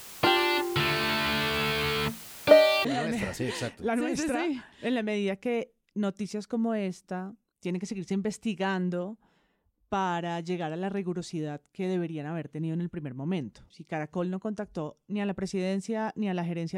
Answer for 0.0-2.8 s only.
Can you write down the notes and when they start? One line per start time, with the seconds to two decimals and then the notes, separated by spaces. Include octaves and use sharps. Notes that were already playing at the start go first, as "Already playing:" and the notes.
0.24 D4 F4 G4
0.76 D3 A3
2.48 D4 G4 D#5